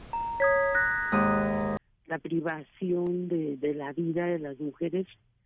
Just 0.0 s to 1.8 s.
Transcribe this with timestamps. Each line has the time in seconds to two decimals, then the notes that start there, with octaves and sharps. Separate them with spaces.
0.13 A#5
0.40 C#5 D#6 G#6 B6
0.75 F#6 A#6
1.12 D#2 G#2 D#6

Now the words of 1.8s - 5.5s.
la privación de, de la vida de las mujeres.